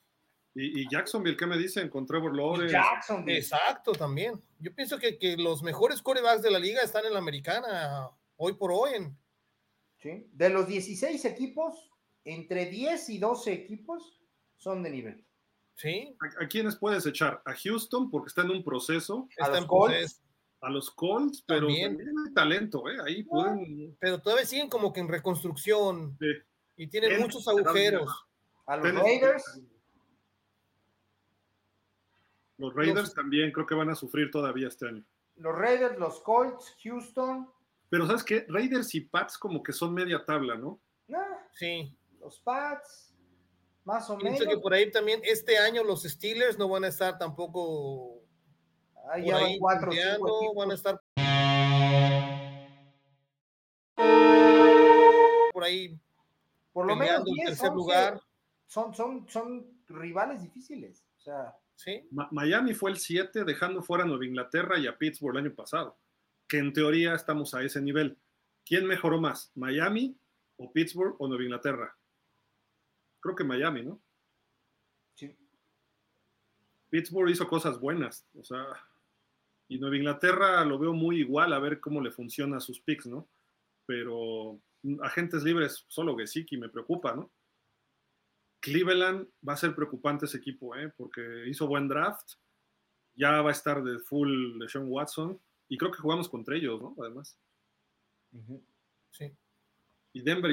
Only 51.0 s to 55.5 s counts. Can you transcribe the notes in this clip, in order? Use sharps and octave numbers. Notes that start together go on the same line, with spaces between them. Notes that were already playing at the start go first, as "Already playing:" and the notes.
C#3
A3 D#4 A#4